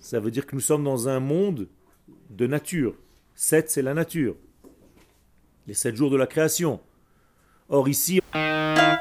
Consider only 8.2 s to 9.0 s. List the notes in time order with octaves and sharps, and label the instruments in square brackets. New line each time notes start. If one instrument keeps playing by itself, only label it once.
[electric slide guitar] D#3
[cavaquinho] E4 F5